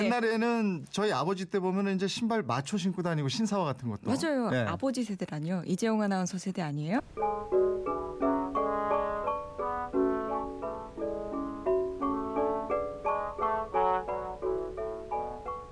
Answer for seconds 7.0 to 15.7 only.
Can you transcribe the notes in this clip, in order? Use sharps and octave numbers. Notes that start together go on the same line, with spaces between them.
G#3 A4 C#5 G#5
G#3 F#4 B4 D5
E3 D4 G#4 B4
F#3 C#4 G#4 B4 E5
G#3 A4 D5 F#5 C#6
G#4 D5 A5 C#6
B4 D5 A5 C#6
B3 G#4 B4 D5
A3 C#4 F#4 B4
A4 D5 G#5 C#6
A3 G#4 B4 E5 B5
G#3 E4 A4 D5
C#4 E4 G#4
F#4 C#5 E5 B5
A3 C#4 G#4 C#5 F#5 C#6
D4 A4 D5
G#4 B4 D5 F#5
G#3 G#4 D5 A5 C#6
A3 G#4 B4 F#5 C#6
F#3 A4 C#5 G#5 B5
F#3 B4 D5 F#5 B5
E3 F#4 A4 C#5
A2 A4 C#5 E5
B2 A4 D5 G#5 B5
B4 F#5 C#6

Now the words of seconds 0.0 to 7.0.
옛날에는 저희 아버지 때 보면은 이제 신발 맞춰 신고 다니고 신사와 같은 것도. 맞아요. 예. 아버지 세대라뇨. 이재용 아나운서 세대 아니에요?